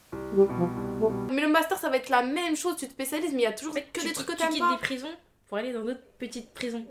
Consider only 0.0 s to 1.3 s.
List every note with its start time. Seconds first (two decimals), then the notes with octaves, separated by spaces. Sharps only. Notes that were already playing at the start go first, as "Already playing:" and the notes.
0.12 C2
0.31 A3
0.35 G3
0.45 B2 G3
0.56 F3
0.77 C2
0.99 A3
1.09 B2 G3